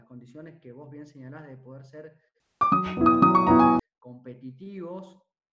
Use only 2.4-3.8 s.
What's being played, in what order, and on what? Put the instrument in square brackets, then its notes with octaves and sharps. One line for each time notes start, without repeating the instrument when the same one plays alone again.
[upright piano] D6
[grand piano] F#3 [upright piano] D#6
[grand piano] B3 E4
[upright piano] D#6
[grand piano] F#3 [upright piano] D#6
[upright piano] C#6
[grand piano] B3 E4 [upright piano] A#5
[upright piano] G#5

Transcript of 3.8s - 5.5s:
competitivos